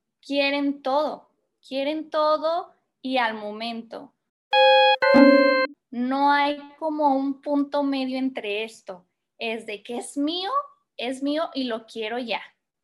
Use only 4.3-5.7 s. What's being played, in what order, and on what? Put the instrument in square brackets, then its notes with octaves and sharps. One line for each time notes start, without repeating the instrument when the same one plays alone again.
[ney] C5 [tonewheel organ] G#5
[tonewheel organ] C5 [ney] C#5 [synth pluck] A5 F#6 B6
[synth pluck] B3 C#4 D4